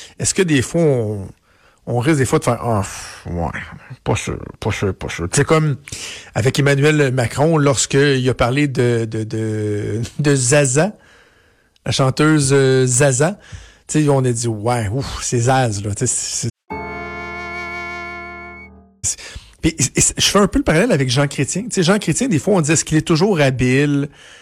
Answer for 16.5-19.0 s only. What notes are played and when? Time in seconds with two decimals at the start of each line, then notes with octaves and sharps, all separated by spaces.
16.70 D#1 C#3 F4 A5 C#7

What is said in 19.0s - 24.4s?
Je fais un peu le parallèle avec Jean Chrétien. Jean Chrétien, des fois, on dit, est-ce qu'il est toujours habile?